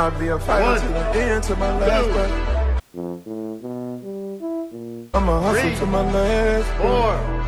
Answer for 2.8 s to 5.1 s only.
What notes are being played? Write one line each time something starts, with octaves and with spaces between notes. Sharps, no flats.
F2
A2
B2
G3
E4
A#2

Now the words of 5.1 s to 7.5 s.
I'm a hustle three, to my last four.